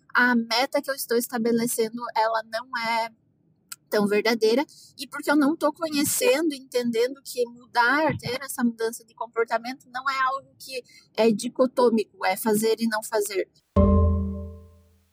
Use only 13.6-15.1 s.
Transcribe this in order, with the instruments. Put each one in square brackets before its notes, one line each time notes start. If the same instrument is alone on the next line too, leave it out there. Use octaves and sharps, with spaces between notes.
[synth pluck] A1 E2 G3 A4 D5 C6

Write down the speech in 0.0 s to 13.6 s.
a meta que eu estou estabelecendo, ela não é tão verdadeira e porque eu não estou conhecendo, entendendo que mudar, ter essa mudança de comportamento não é algo que é dicotômico, é fazer e não fazer.